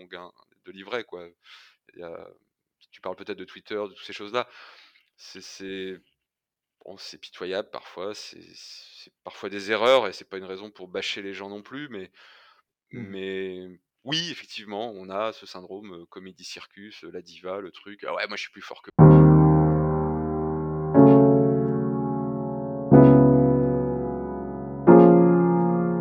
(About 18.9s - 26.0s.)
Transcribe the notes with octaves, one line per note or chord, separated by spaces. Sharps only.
D#2 D#3 G3 C4
C#3 F#3 A3 C#4
C#2 C#3 F#3 B3 E4
F3 A#3 C#4 F4 G#4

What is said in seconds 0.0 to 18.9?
gain de livret, quoi. Tu parles peut-être de Twitter, de toutes ces choses-là. C'est, bon, c'est pitoyable parfois, c'est, parfois des erreurs et c'est pas une raison pour bâcher les gens non plus, mais Mmh. Mais oui, effectivement, on a ce syndrome euh, comédie circus, euh, la diva, le truc. Ah ouais, moi je suis plus fort que